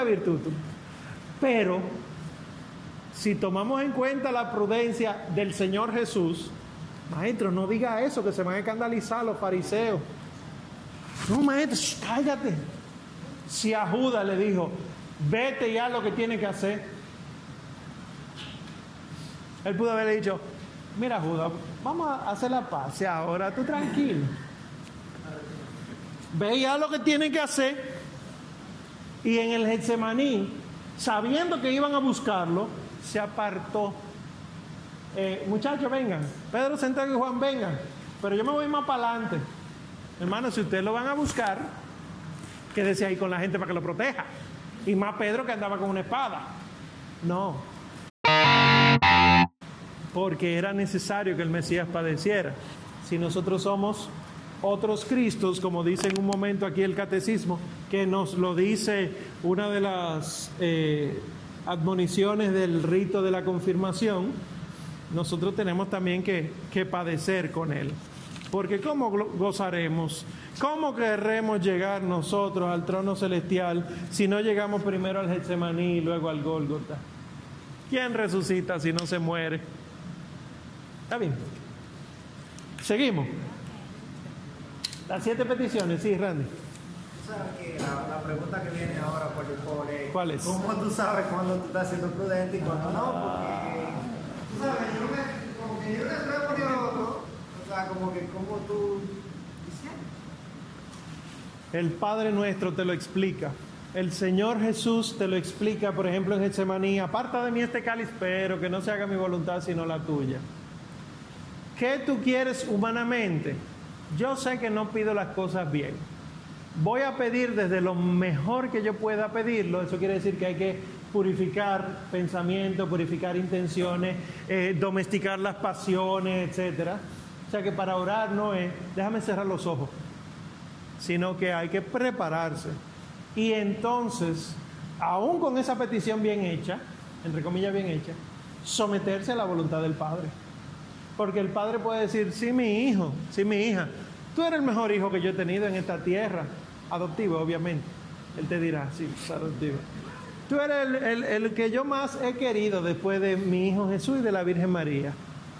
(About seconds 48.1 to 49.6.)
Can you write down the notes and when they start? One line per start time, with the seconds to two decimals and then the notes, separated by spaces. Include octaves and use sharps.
48.25 A#4 D#5
48.44 C#3 A#3
49.03 F2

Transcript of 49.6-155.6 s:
porque era necesario que el Mesías padeciera. Si nosotros somos otros Cristos, como dice en un momento aquí el catecismo, que nos lo dice una de las eh, admoniciones del rito de la confirmación, nosotros tenemos también que, que padecer con Él. Porque ¿cómo gozaremos? ¿Cómo querremos llegar nosotros al trono celestial si no llegamos primero al Getsemaní y luego al Gólgota? ¿Quién resucita si no se muere? Está bien. Seguimos. Las siete peticiones, sí, Randy. Sabes que la, pregunta que viene ahora por el pobre ¿Cuál es? ¿Cómo tú sabes cuándo tú estás siendo prudente y cuándo no? Porque tú sabes, yo me, como que yo le extremo ni otro, o sea, como que como tú El Padre nuestro te lo explica. El Señor Jesús te lo explica, por ejemplo, en Getsemaní, aparta de mí este cáliz, pero que no se haga mi voluntad sino la tuya. ¿Qué tú quieres humanamente? Yo sé que no pido las cosas bien. Voy a pedir desde lo mejor que yo pueda pedirlo. Eso quiere decir que hay que purificar pensamientos, purificar intenciones, eh, domesticar las pasiones, etc. O sea que para orar no es, déjame cerrar los ojos, sino que hay que prepararse. Y entonces, aún con esa petición bien hecha, entre comillas bien hecha, someterse a la voluntad del Padre. Porque el padre puede decir, sí, mi hijo, sí, mi hija, tú eres el mejor hijo que yo he tenido en esta tierra, adoptivo, obviamente. Él te dirá, sí, adoptivo. Tú eres el, el que yo más he querido después de mi hijo Jesús y de la Virgen María.